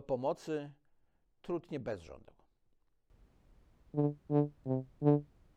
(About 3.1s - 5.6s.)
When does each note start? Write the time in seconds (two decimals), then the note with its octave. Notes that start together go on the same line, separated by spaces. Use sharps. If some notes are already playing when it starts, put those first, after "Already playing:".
3.95 D3
4.30 D3
4.66 C3
5.03 D3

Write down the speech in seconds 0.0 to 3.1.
pomocy trudnie bez rządu.